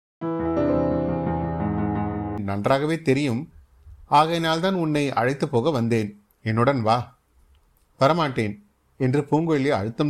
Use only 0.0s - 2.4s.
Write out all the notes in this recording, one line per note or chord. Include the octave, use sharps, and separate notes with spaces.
E3 E4
E2
E4
C3 D4
C4
E2
E2
E2
E2
E2
G#2
G#2
G#2
G#2